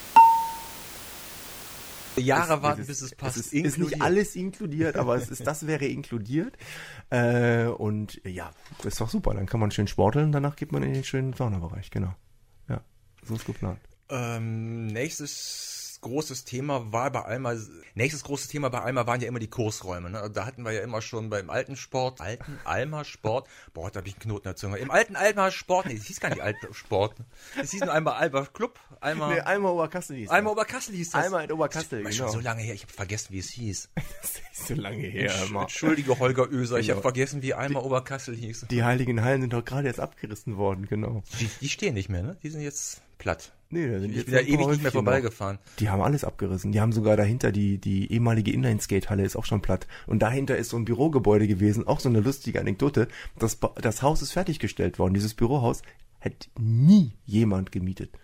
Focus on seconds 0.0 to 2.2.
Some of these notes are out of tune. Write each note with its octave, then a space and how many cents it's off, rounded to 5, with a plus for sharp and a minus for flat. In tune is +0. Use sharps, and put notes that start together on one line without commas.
A#5 -40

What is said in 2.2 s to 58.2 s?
wieder Jahre Es- warten, es bis es passt. Es ist, ist nicht alles inkludiert, aber es ist, das wäre inkludiert. Äh, und ja, ist doch super. Dann kann man schön sporteln, danach geht man in den schönen Saunabereich, genau. Ja, so ist geplant. Ähm, nächstes großes Thema war bei Alma, nächstes großes Thema bei Alma waren ja immer die Kursräume. Ne? Da hatten wir ja immer schon beim alten Sport, alten Alma Sport, boah, da habe ich einen Knoten der Zunge. Im alten Alma Sport, nee, das hieß gar nicht Alter Sport. Das hieß nur einmal Alma Club, Alma, Nee, einmal Oberkassel hieß Alma Oberkassel hieß das. Einmal in Oberkassel, Das ist genau. schon so lange her, ich habe vergessen, wie es hieß. Das ist so lange her. Immer. Entschuldige, Holger Öser, ich Genau. habe vergessen, wie Alma Oberkassel hieß. Die Heiligen Hallen sind doch gerade jetzt abgerissen worden, genau. Die, die stehen nicht mehr, ne? Die sind jetzt platt. Nee, da sind Ich jetzt bin da ewig nicht mehr vorbeigefahren. Die haben alles abgerissen. Die haben sogar dahinter die, die ehemalige Inline-Skate-Halle ist auch schon platt. Und dahinter ist so ein Bürogebäude gewesen. Auch so eine lustige Anekdote. Das, das Haus ist fertiggestellt worden. Dieses Bürohaus hat nie jemand gemietet.